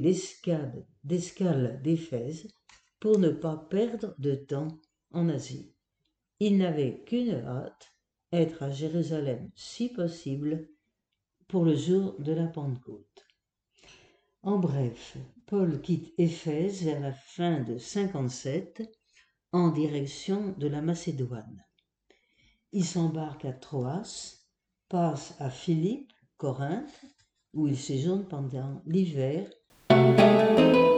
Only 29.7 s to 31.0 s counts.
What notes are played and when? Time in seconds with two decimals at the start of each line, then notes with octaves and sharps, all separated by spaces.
29.90 C3 A3 F#4 E5
30.18 B1 G#3 A3 G4 D#5 E5
30.39 A3
30.57 E2 C4 D#4
30.74 B4